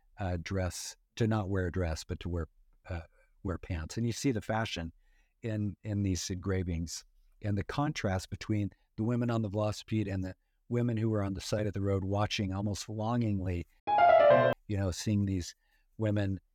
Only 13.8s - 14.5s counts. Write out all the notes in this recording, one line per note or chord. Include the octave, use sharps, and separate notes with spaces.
G#5
F5
E5
D5
B2 C5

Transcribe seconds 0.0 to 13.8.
uh, dress to not wear a dress but to wear uh, wear pants, and you see the fashion in in these engravings and the contrast between the women on the velocipede and the women who were on the side of the road watching almost longingly,